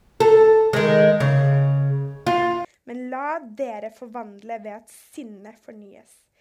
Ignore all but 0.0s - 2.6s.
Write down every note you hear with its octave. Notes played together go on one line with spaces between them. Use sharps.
A4
D#3 G#3
C#3
F4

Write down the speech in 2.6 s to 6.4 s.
men la dere forvandle ved at sinnet fornyes,